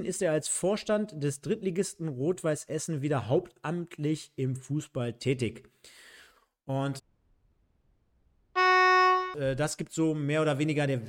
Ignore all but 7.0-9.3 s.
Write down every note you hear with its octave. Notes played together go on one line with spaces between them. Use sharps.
F#4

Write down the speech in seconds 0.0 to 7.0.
ist er als Vorstand des Drittligisten Rot-Weiß Essen wieder hauptamtlich im Fußball tätig. Und